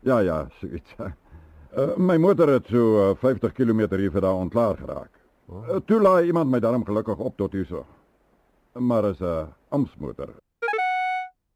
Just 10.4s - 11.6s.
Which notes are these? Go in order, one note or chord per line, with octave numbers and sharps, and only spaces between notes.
A#4
G#5
A4
F#5